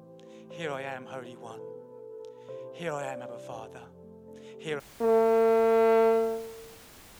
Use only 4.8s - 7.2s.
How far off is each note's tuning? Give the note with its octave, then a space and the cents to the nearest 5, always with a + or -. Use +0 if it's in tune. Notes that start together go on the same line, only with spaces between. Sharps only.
A3 +45